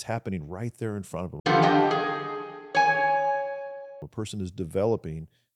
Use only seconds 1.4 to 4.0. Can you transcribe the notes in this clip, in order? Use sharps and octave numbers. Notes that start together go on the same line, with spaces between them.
D3 F3 G3 B3 F4
G4 D#5 G5 A5
G#4
C#5 G#5